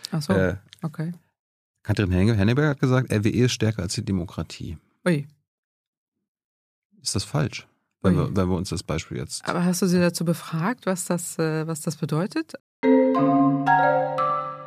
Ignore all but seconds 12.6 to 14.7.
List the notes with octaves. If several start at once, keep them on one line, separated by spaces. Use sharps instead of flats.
C4 A4 C5
D3 C#4 F5 C6
F#5 G5 A#5 F6 G#6
C5 D5
D6 E6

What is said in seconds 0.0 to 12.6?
Ach so, äh, okay. Katrin Henneberger hat gesagt, RWE ist stärker als die Demokratie. Ui. Ist das falsch? Wenn wir, wenn wir uns das Beispiel jetzt. Aber hast du sie dazu befragt, was das, äh, was das bedeutet?